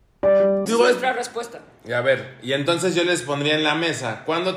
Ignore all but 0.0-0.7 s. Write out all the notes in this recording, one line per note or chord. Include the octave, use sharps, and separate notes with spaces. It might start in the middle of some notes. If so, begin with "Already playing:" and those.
G3 D5
G3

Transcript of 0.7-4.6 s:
Digo, es es- nuestra respuesta. Y a ver, y entonces yo les pondría en la mesa. ¿Cuándo